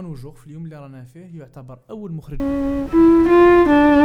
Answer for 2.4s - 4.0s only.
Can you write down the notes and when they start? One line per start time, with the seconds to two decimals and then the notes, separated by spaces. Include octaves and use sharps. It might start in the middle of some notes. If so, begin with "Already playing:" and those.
Already playing: C#4
2.89 E4
3.29 F4
3.69 D4